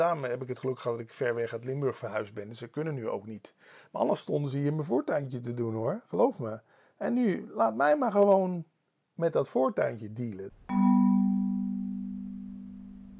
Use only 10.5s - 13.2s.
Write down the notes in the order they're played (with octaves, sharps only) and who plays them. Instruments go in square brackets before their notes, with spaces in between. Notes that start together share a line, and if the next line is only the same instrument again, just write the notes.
[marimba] G3 B3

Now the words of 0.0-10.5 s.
Daarom heb ik het geluk gehad dat ik ver weg uit Limburg verhuisd ben. Dus ze kunnen nu ook niet. Maar anders stonden ze hier mijn voortuintje te doen hoor. Geloof me. En nu, laat mij maar gewoon met dat voortuintje dealen.